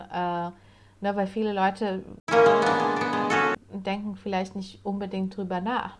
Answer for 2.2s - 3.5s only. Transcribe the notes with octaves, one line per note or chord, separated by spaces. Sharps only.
A#3 C#4 E4
G#3
B3 D4
G#3
B3 D4
G#3
C#4 F#4 A4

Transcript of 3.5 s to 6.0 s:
denken vielleicht nicht unbedingt drüber nach.